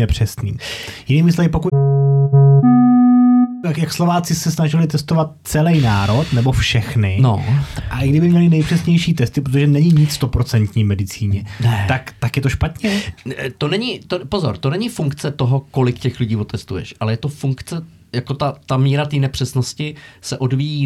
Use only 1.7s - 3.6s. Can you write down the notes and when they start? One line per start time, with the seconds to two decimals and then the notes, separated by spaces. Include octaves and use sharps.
1.72 C#3
2.32 C#3
2.63 B3